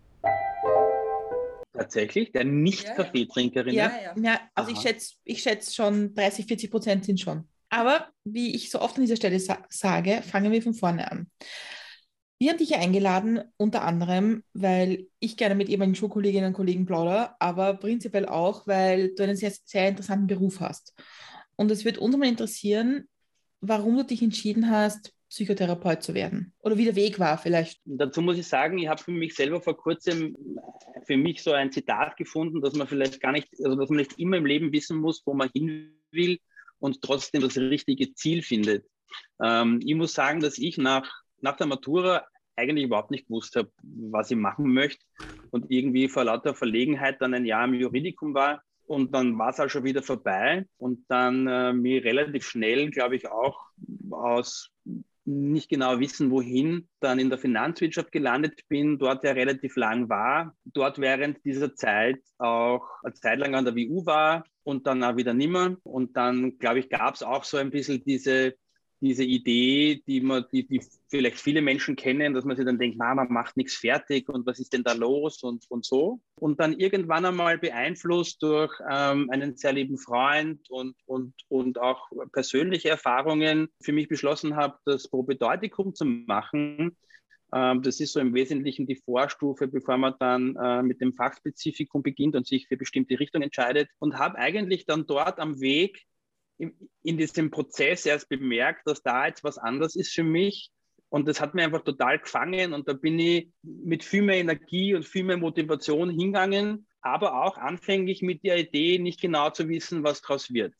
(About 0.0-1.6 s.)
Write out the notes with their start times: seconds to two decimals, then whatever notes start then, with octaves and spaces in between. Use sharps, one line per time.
0.24 E5 F5 G5 B6
0.63 A4 C5 D#5
0.76 A4 C5 E5 G5
1.31 B4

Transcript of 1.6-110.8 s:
Tatsächlich? Der Nicht-Kaffeetrinkerin? Ja, ja. ja, also Aha. ich schätze ich schätz schon 30, 40 Prozent sind schon. Aber wie ich so oft an dieser Stelle sa sage, fangen wir von vorne an. Wir haben dich ja eingeladen, unter anderem, weil ich gerne mit ehemaligen Schulkolleginnen und Kollegen plaudere, aber prinzipiell auch, weil du einen sehr, sehr interessanten Beruf hast. Und es wird uns mal interessieren, warum du dich entschieden hast, Psychotherapeut zu werden? Oder wie der Weg war vielleicht? Dazu muss ich sagen, ich habe für mich selber vor kurzem für mich so ein Zitat gefunden, dass man vielleicht gar nicht, also dass man nicht immer im Leben wissen muss, wo man hin will und trotzdem das richtige Ziel findet. Ähm, ich muss sagen, dass ich nach, nach der Matura eigentlich überhaupt nicht gewusst habe, was ich machen möchte und irgendwie vor lauter Verlegenheit dann ein Jahr im Juridikum war und dann war es auch schon wieder vorbei und dann äh, mir relativ schnell, glaube ich, auch aus nicht genau wissen, wohin, dann in der Finanzwirtschaft gelandet bin, dort ja relativ lang war, dort während dieser Zeit auch eine Zeit lang an der WU war und dann auch wieder nimmer. Und dann, glaube ich, gab es auch so ein bisschen diese diese Idee, die man, die, die vielleicht viele Menschen kennen, dass man sich dann denkt, na, man macht nichts fertig und was ist denn da los und, und so. Und dann irgendwann einmal beeinflusst durch ähm, einen sehr lieben Freund und, und, und auch persönliche Erfahrungen für mich beschlossen habe, das Probedeutikum zu machen. Ähm, das ist so im Wesentlichen die Vorstufe, bevor man dann äh, mit dem Fachspezifikum beginnt und sich für bestimmte Richtung entscheidet. Und habe eigentlich dann dort am Weg in diesem Prozess erst bemerkt, dass da jetzt was anders ist für mich. Und das hat mir einfach total gefangen und da bin ich mit viel mehr Energie und viel mehr Motivation hingegangen, aber auch anfänglich mit der Idee, nicht genau zu wissen, was daraus wird.